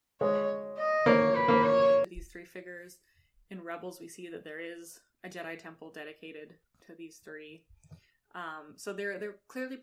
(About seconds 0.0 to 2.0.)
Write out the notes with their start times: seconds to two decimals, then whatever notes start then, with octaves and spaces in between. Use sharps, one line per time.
0.21 G#3 C#5
0.78 D#5
1.06 A#3 C#5
1.34 B4
1.48 A#3
1.63 C#5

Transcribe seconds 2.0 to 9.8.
these three figures. In Rebels, we see that there is a Jedi temple dedicated to these three. Um, so they're they're clearly